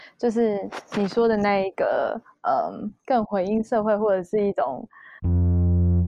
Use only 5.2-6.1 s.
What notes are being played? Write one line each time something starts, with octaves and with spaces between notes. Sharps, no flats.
F2